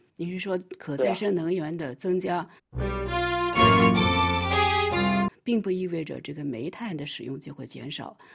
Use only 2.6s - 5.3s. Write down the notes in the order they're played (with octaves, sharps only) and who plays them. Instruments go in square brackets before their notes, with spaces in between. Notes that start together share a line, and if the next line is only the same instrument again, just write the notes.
[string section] B1 G3
F4
A1 F#2 A#3 F4 C#6 F6
F2 A4 D6
G4 G#4
C2 F4